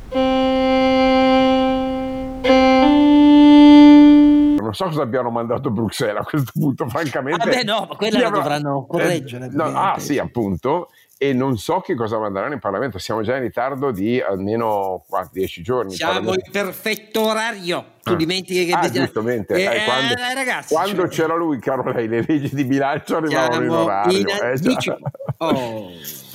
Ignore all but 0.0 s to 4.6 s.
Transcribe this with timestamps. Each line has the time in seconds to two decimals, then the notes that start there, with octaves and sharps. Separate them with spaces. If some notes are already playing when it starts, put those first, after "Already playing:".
0.14 C4
2.44 C4
2.82 D4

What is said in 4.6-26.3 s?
Non so cosa abbiano mandato a Bruxelles a questo punto, francamente. Vabbè, no, ma quella la dovranno correggere. Eh, no, ah, sì, appunto e non so che cosa manderanno in Parlamento. Siamo già in ritardo di almeno 10 giorni. Siamo in perfetto orario. Tu ah. dimentichi che ah, giustamente. Eh, eh, quando, eh, ragazzi, quando cioè... c'era lui, caro lei, le leggi di bilancio arrivavano in orario. In eh, oh,